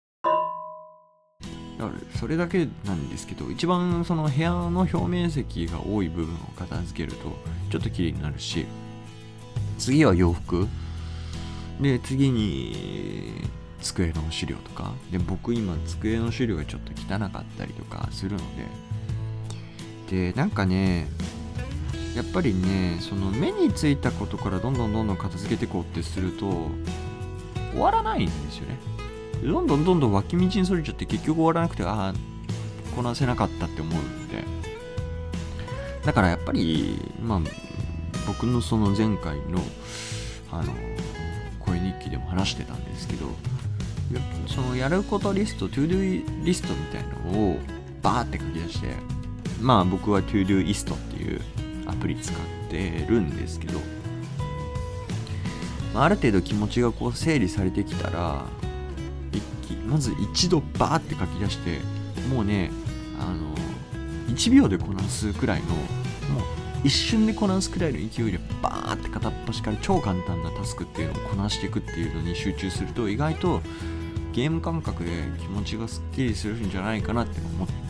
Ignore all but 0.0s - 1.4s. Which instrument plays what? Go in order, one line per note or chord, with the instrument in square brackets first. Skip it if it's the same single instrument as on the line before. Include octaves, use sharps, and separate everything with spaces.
[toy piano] D#5 B5 C6